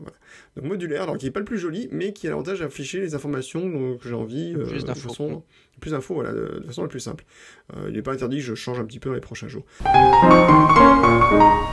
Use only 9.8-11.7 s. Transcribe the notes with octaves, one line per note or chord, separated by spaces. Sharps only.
G5
C3 G#5
A#5
F3 C4 D#4
C#6
D#3 C6
C#6
A#3 C#4 C6
A#2 C#6
C#6
G#3 D#4
A#5